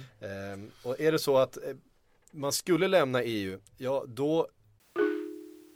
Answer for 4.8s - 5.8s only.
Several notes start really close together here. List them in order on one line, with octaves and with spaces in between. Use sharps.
F4 G#4 D#4